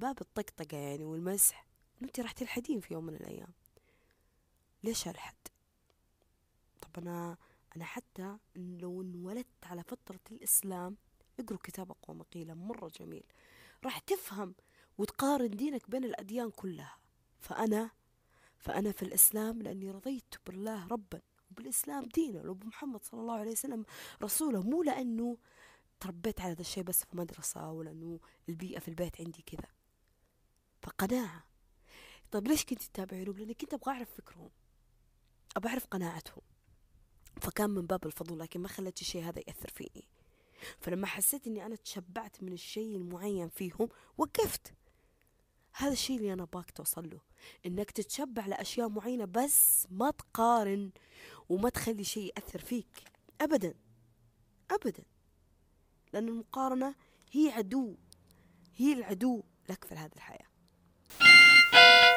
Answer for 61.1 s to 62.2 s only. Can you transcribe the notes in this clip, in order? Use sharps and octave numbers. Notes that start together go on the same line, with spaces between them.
F6 C7
B4 F5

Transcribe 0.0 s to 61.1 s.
باب الطقطقة يعني والمسح أنه أنت راح تلحدين في يوم من الأيام. ليش ألحد؟ طب أنا أنا حتى لو انولدت على فترة الإسلام اقروا كتاب أقوى مقيلة مرة جميل. راح تفهم وتقارن دينك بين الأديان كلها. فأنا فأنا في الإسلام لأني رضيت بالله ربا. وبالإسلام دينا وبمحمد صلى الله عليه وسلم رسوله. مو لأنه تربيت على هذا الشيء بس في مدرسة ولا أنه البيئة في البيت عندي كذا. فقناعة. طيب ليش كنت تتابعينهم؟ لأني كنت أبغى أعرف فكرهم. أبغى أعرف قناعتهم. فكان من باب الفضول لكن ما خليت الشيء هذا يأثر فيني. فلما حسيت أني أنا تشبعت من الشيء المعين فيهم وقفت. هذا الشيء اللي أنا باك توصل له إنك تتشبع لأشياء معينة بس ما تقارن وما تخلي شيء يأثر فيك. أبدا. أبدا. لأن المقارنة هي عدو. هي العدو لك في هذه الحياة.